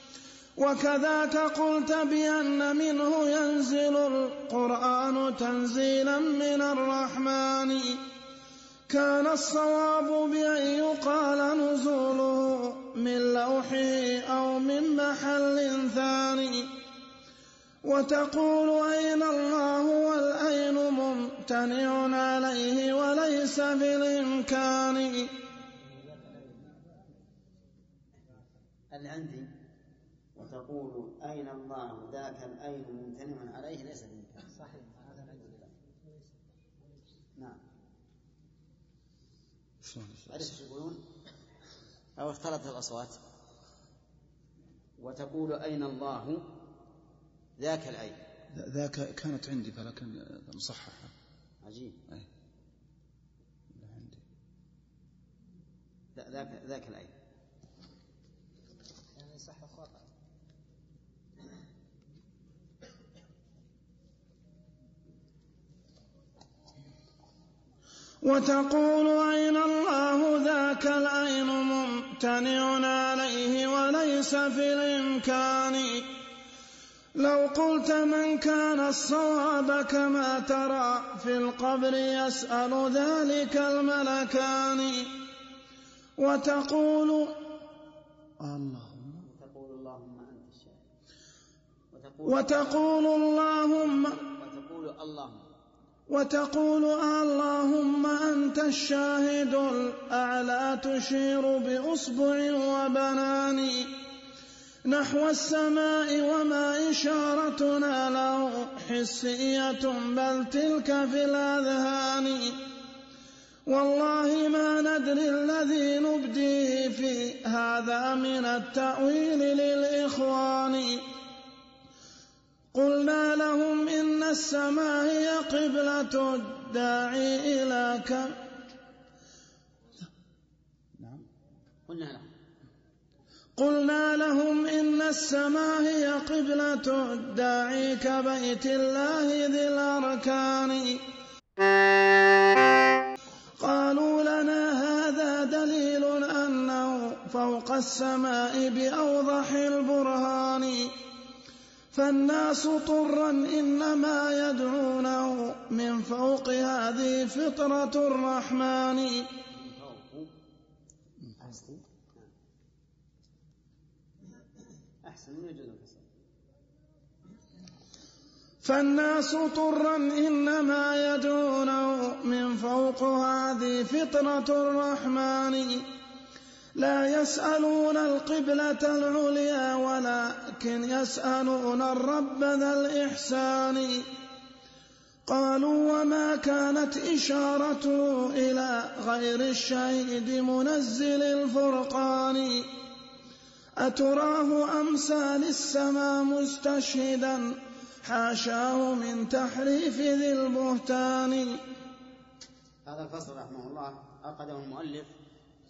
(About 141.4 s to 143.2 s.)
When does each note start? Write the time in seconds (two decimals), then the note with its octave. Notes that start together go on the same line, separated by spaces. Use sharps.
141.60 G3
142.56 C4 G4